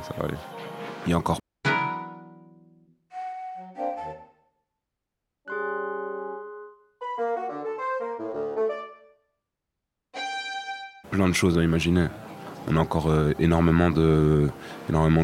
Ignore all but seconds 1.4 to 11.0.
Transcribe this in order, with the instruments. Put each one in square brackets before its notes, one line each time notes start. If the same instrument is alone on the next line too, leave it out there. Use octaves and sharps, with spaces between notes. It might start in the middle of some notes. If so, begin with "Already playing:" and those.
[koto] E3 F#3 B3 D4 A#4 A#5
[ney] F#5
[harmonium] F#3
[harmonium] A#3 C4 D4 [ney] G5
[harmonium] D#2 [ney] A5
[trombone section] G3 C#4 [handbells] G#4 C6 F#6
[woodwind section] B5
A#3
F#4
D3
A4
C5
A#3
A2
D2
A3
D5
[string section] G5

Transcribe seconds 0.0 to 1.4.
ça va aller. Il y a encore